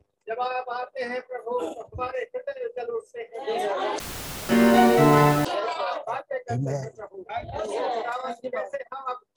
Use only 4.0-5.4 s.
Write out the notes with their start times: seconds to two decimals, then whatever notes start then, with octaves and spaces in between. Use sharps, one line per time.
4.49 F#3 G3 A#3 F4
4.73 F#4 A#4 F#5
4.97 D3 E5
5.13 F#3 A4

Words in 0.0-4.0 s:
जब आप आते हैं प्रभु हमारे हृदय जल उठते हैं।